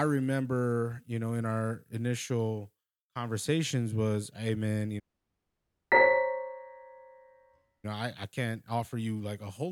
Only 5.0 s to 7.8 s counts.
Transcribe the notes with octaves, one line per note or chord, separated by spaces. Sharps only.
C5 C#5 A#5 B6